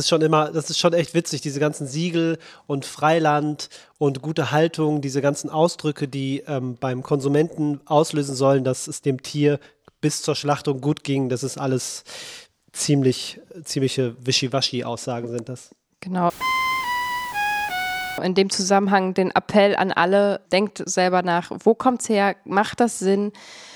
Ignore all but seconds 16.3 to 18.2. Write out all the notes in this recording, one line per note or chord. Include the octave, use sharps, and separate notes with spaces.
C6
B5
G#5
F#5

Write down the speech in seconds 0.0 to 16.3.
ist schon immer, das ist schon echt witzig, diese ganzen Siegel und Freiland und gute Haltung, diese ganzen Ausdrücke, die ähm, beim Konsumenten auslösen sollen, dass es dem Tier bis zur Schlachtung gut ging. Das ist alles ziemlich, ziemliche Wischiwaschi-Aussagen sind das. Genau,